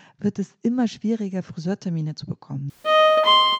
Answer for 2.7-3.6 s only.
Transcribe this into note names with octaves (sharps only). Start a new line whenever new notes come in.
D#5
C6